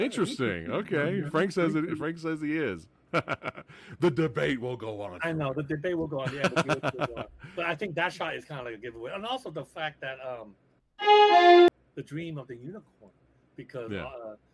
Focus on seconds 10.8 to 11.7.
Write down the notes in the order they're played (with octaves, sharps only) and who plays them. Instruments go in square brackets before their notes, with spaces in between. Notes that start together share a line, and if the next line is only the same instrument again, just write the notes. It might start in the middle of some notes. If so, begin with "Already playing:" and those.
[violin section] G#4
F4